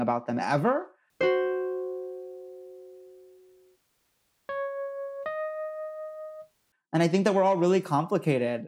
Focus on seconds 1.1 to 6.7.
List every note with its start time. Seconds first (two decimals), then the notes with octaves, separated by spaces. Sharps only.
1.21 F#4 C5
4.49 C#5
5.26 D#5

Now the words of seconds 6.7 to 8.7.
And I think that we're all really complicated.